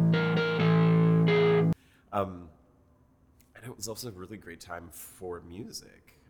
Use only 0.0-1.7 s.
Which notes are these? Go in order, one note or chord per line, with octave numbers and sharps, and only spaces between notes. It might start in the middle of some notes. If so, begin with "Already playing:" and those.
Already playing: A2 E3
A#4
A#4
A2 E3 A4
G#4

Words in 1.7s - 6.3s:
Um, and it was also a really great time for music.